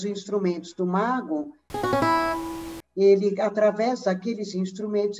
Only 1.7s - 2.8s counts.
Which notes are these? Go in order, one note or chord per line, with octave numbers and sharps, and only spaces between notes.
G#4
F#4
C#4
E4